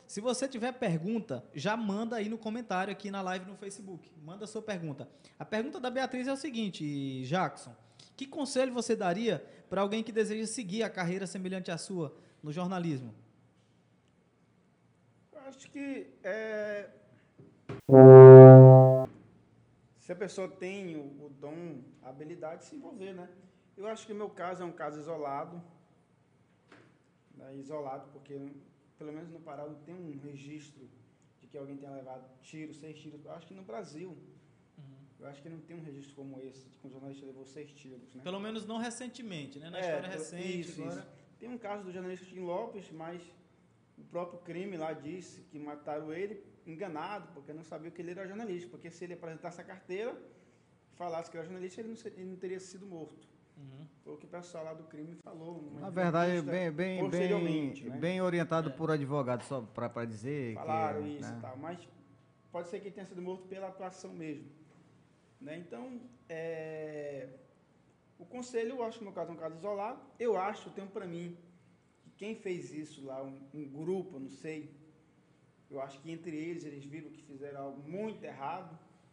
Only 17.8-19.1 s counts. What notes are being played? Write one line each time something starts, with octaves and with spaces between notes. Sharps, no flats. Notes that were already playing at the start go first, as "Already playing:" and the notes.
C3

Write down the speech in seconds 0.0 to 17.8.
Se você tiver pergunta, já manda aí no comentário aqui na live no Facebook. Manda a sua pergunta. A pergunta da Beatriz é o seguinte, Jackson. Que conselho você daria para alguém que deseja seguir a carreira semelhante à sua no jornalismo? Eu acho que é,